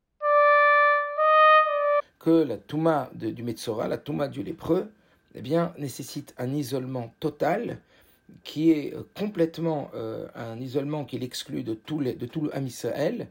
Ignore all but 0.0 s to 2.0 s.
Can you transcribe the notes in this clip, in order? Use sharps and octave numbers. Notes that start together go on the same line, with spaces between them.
D5
D#5
D5